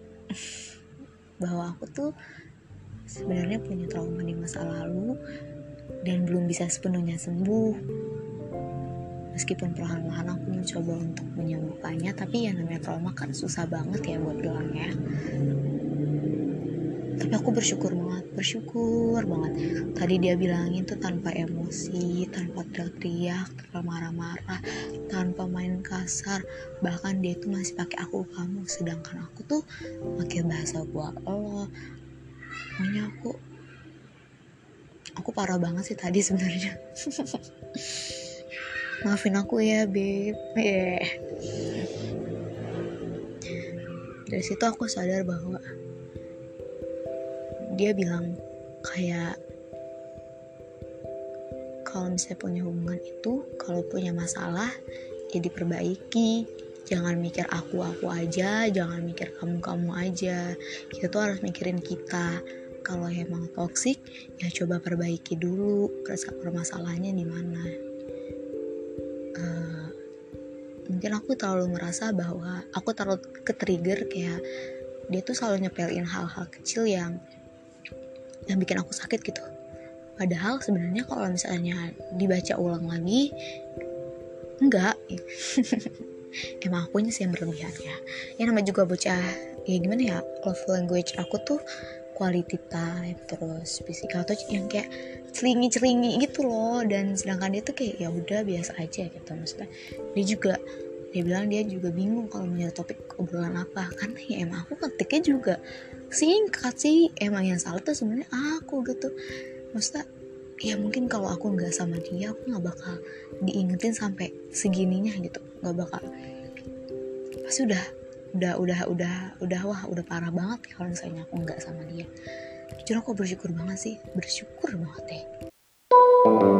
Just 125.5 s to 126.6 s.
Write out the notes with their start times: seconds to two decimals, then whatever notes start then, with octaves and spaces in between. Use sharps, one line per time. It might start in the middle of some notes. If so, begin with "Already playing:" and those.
125.91 B4
126.25 A2
126.41 G2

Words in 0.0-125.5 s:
bahwa aku tuh sebenarnya punya trauma di masa lalu dan belum bisa sepenuhnya sembuh. Meskipun perlahan-lahan aku mencoba untuk menyembuhkannya tapi yang namanya trauma kan susah banget ya buat bilangnya tapi aku bersyukur banget bersyukur banget. Tadi dia bilangin tuh tanpa emosi tanpa teriak-teriak tanpa marah-marah tanpa main kasar. Bahkan dia tuh masih pakai aku kamu. Sedangkan aku tuh pakai bahasa gua Allah pokoknya aku aku parah banget sih tadi sebenarnya. Maafin aku ya beb. Yeah. dari situ aku sadar bahwa dia bilang kayak kalau misalnya punya hubungan itu kalau punya masalah ya diperbaiki. Jangan mikir aku aku aja jangan mikir kamu kamu aja. Kita tuh harus mikirin kita. Kalau emang toksik ya coba perbaiki dulu permasalahannya di mana. Uh, mungkin aku terlalu merasa bahwa aku terlalu ke trigger kayak dia tuh selalu nyepelin hal-hal kecil yang yang bikin aku sakit gitu. Padahal sebenarnya kalau misalnya dibaca ulang lagi enggak. Emang akunya sih yang berlebihan ya. Ya nama juga bocah ya gimana ya love language aku tuh quality time terus physical touch yang kayak celingi-celingi gitu loh. Dan sedangkan dia tuh kayak ya udah biasa aja gitu maksudnya. Dia juga dia bilang dia juga bingung kalau punya topik obrolan apa. Kan ya emang aku ketiknya juga singkat sih emang yang salah tuh sebenarnya aku gitu. Maksudnya ya mungkin kalau aku nggak sama dia aku nggak bakal diingetin sampai segininya gitu. Nggak bakal. Pasti udah udah udah udah udah wah udah parah banget kalau misalnya aku nggak sama dia. Jujur aku bersyukur banget sih. Bersyukur banget deh